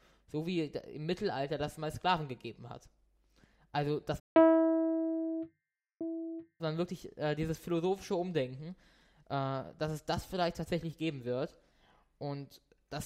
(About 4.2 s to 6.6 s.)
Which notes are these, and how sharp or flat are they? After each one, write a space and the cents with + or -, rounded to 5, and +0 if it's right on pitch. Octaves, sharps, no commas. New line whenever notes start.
E4 -25
E4 -5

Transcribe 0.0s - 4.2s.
So wie im Mittelalter das mal Sklaven gegeben hat. Also, dass